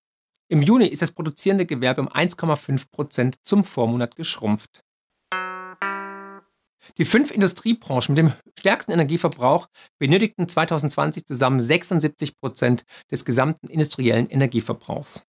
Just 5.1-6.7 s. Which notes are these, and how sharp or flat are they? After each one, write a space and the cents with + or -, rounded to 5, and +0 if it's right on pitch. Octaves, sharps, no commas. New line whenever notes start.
F#3 +0 C5 +0
G3 +0 E4 -40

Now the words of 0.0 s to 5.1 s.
Im Juni ist das produzierende Gewerbe um 1,5 Prozent zum Vormonat geschrumpft.